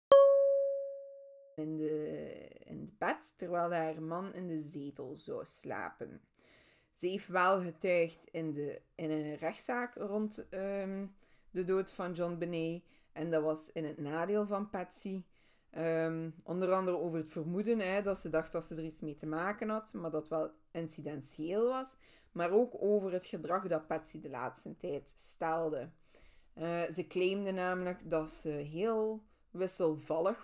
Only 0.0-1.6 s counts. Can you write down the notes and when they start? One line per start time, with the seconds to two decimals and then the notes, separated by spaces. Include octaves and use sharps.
0.12 C#5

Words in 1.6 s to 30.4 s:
in, de, in het bed, terwijl haar man in de zetel zou slapen. Ze heeft wel getuigd in, de, in een rechtszaak rond ehm, de dood van John Benet. En dat was in het nadeel van Patsy. Ehm, onder andere over het vermoeden hè, dat ze dacht dat ze er iets mee te maken had, maar dat wel incidentieel was. Maar ook over het gedrag dat Patsy de laatste tijd stelde. Uh, ze claimde namelijk dat ze heel wisselvallig